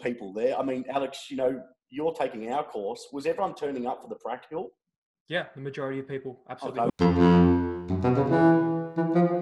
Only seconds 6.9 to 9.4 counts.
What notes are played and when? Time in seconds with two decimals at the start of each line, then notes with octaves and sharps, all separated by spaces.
7.01 F2
7.19 F2
7.90 F#2
8.04 B2
8.17 C#3
8.30 E3
8.97 E3
9.15 F3